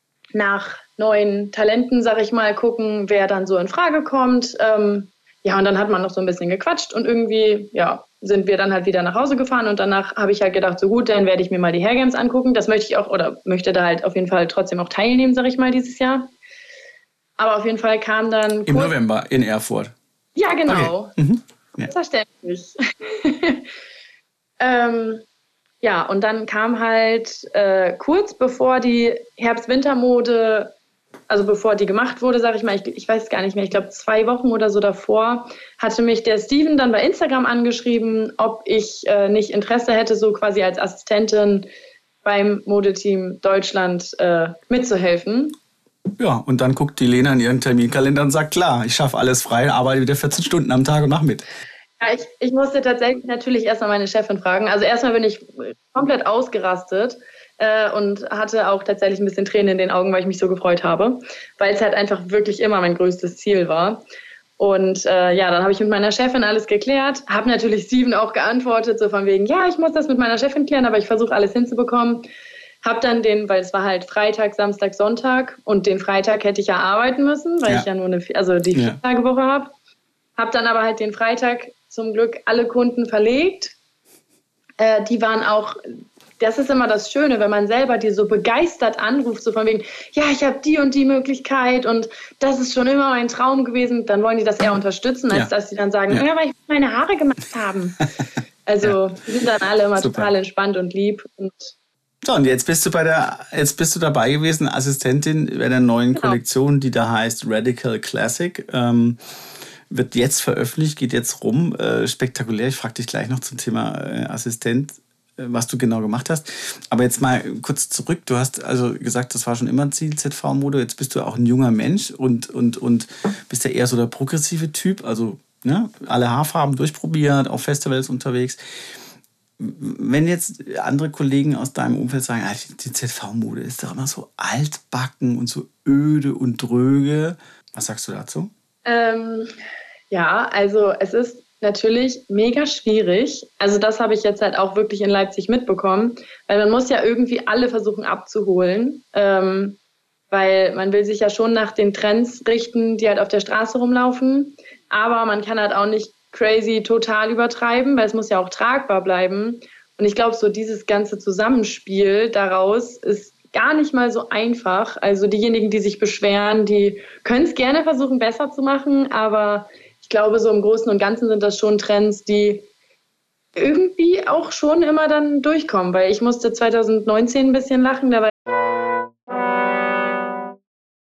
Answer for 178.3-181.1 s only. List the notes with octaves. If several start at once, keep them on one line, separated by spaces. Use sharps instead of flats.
A#2 B4
F#3 G3 B3